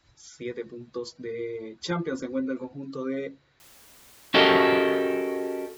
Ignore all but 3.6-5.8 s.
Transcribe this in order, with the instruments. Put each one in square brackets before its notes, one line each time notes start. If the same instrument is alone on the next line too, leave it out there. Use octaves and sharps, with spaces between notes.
[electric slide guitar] C#4 F#4 G4 A4 A#4 D#5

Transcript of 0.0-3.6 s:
Siete puntos de Champions se encuentra el conjunto de